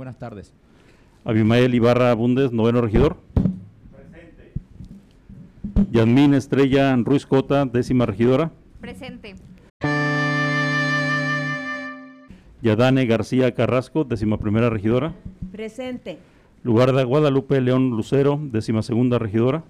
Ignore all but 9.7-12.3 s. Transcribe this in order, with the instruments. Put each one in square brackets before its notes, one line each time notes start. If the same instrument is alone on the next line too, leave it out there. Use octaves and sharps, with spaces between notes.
[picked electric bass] D3 [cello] C4 D5